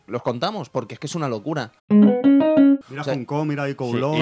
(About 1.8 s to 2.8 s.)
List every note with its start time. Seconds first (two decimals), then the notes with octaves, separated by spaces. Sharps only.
1.91 G#3
2.02 C#4
2.07 B3
2.24 C#4
2.40 D#4
2.57 C#4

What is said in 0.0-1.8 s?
¿Los contamos? Porque es que es una locura.